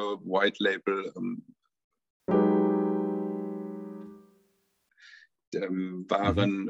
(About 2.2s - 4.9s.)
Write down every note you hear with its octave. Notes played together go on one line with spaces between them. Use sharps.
F#3 G#3 D#4 G4 B4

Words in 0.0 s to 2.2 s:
White Label, ähm,